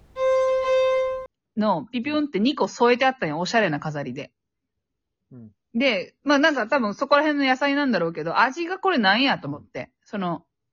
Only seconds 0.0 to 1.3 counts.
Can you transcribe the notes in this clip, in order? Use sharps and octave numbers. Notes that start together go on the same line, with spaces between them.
C5
C5